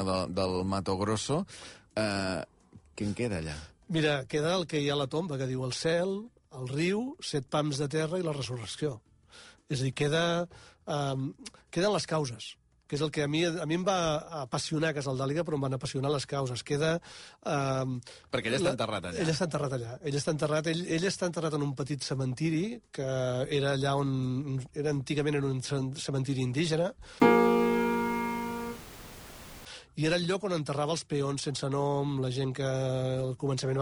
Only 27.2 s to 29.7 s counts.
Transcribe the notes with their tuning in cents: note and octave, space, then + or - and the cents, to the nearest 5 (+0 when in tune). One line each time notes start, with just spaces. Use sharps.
F#3 -30 A#3 +15 G#4 +0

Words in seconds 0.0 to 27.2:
de, del Mato Grosso. Uh, què en queda allà? Mira, queda el que hi ha a la tomba, que diu el cel, el riu, set pams de terra i la resurrecció. És a dir, queda, um, queden les causes que és el que a mi, a mi em va apassionar Casaldàliga, però em van apassionar les causes. Queda... Um, Perquè ell està enterrat allà. Ell està enterrat allà. Ell està enterrat, ell, ell està enterrat en un petit cementiri, que era allà on... Era antigament en un cementiri indígena,